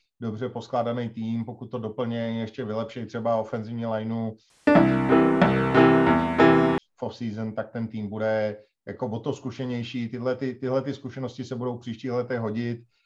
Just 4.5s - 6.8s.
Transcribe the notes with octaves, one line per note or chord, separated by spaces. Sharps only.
D4
C2 E4
C3 E3
C2
C3 E3
E2
C3 E3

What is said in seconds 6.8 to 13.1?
v off-season, tak ten tým bude jako o to zkušenější. Tyhle, ty, tyhle ty zkušenosti se budou příští letech hodit